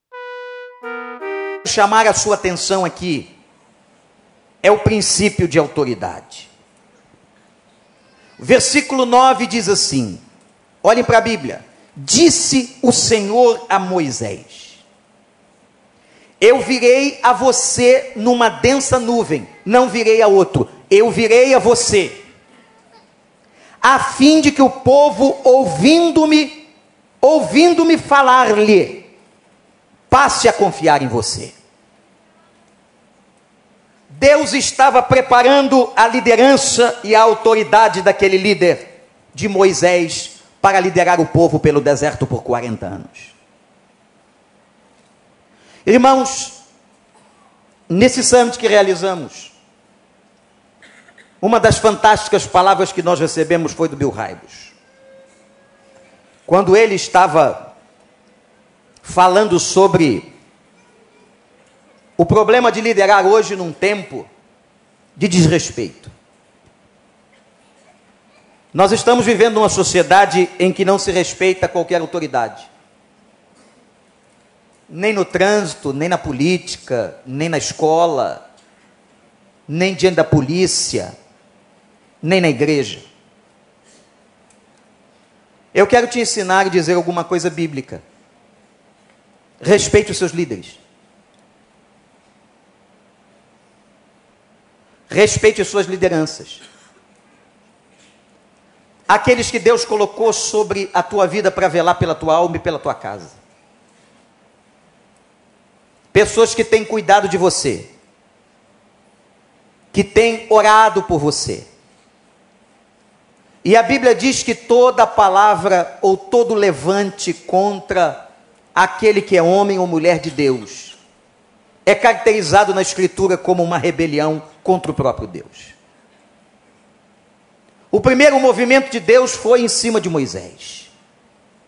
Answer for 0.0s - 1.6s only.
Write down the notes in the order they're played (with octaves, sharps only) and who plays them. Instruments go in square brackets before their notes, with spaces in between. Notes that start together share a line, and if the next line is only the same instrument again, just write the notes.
[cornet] B4
[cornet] B3 [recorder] A#4
[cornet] D#4 [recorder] G4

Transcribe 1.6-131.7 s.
chamar a sua atenção aqui é o princípio de autoridade. Versículo 9 diz assim: olhem para a Bíblia. Disse o Senhor a Moisés: eu virei a você numa densa nuvem, não virei a outro, eu virei a você, a fim de que o povo, ouvindo-me, ouvindo-me falar-lhe, passe a confiar em você. Deus estava preparando a liderança e a autoridade daquele líder, de Moisés, para liderar o povo pelo deserto por 40 anos. Irmãos, nesse summit que realizamos, uma das fantásticas palavras que nós recebemos foi do Bill Raibos. Quando ele estava falando sobre o problema de liderar hoje num tempo de desrespeito. Nós estamos vivendo uma sociedade em que não se respeita qualquer autoridade nem no trânsito, nem na política, nem na escola, nem diante da polícia, nem na igreja. Eu quero te ensinar e dizer alguma coisa bíblica. Respeite os seus líderes. Respeite as suas lideranças. Aqueles que Deus colocou sobre a tua vida para velar pela tua alma e pela tua casa pessoas que têm cuidado de você, que têm orado por você. E a Bíblia diz que toda palavra ou todo levante contra aquele que é homem ou mulher de Deus é caracterizado na Escritura como uma rebelião contra o próprio Deus. O primeiro movimento de Deus foi em cima de Moisés.